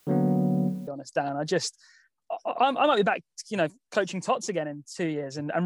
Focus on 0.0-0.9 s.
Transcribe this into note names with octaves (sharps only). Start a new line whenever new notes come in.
D3 F#3 A#3 B3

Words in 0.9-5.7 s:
be honest, Dan. I just I, I might be back, you know, coaching tots again in two years and I'm